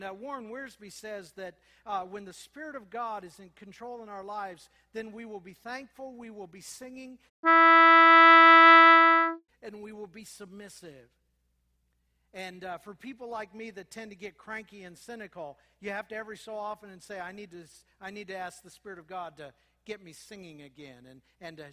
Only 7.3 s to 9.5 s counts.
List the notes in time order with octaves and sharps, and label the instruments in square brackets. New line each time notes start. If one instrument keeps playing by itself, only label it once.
[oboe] E4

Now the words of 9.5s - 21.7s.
and we will be submissive. And uh, for people like me that tend to get cranky and cynical, you have to every so often and say, I need to, I need to ask the Spirit of God to get me singing again and, and to